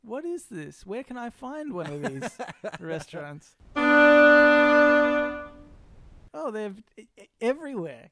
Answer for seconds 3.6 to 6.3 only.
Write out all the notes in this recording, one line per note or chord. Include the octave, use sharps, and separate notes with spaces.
B3 D4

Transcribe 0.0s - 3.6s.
What is this? Where can I find one of these restaurants?